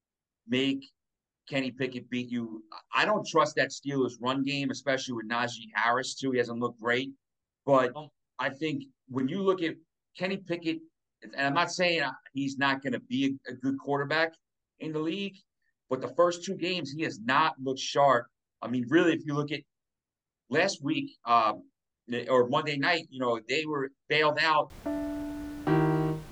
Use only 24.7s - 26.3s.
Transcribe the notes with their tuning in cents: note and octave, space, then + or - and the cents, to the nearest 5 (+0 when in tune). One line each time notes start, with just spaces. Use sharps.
D4 +0 E5 +5
D#3 +0 E4 +0 G4 -35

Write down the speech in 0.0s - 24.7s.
make Kenny Pickett beat you. I don't trust that Steelers run game, especially with Najee Harris too. He hasn't looked great, but oh. I think when you look at Kenny Pickett, and I'm not saying he's not going to be a, a good quarterback in the league, but the first two games he has not looked sharp I mean, really, if you look at last week um, or Monday night, you know, they were bailed out.